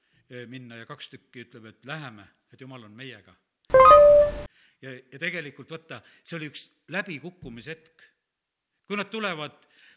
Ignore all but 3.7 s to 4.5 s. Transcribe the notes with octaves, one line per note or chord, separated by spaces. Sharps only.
C5
C6
D#6
D5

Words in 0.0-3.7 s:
eh, minna ja kaks tükki ütlevad, et läheme, et jumal on meiega.